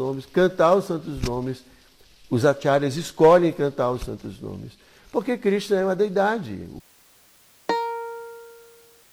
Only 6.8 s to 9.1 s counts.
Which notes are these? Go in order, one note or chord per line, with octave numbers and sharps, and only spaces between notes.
A#4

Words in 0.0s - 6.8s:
nomes, cantar os santos nomes, os acharyas escolhem cantar os santos nomes. Porque Krishna é uma deidade, o